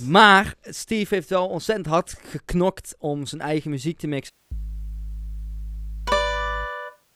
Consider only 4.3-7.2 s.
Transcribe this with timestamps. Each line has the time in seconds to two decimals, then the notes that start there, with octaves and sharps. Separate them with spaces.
4.51 G#1
6.07 B4 D5